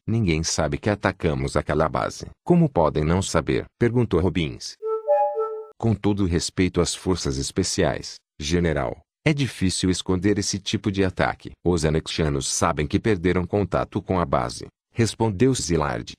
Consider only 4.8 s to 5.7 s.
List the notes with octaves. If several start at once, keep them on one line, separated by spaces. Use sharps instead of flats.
A4
D5 G#5
A4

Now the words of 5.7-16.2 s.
Com todo respeito às forças especiais, general, é difícil esconder esse tipo de ataque. Os anexianos sabem que perderam contato com a base, respondeu Zilard.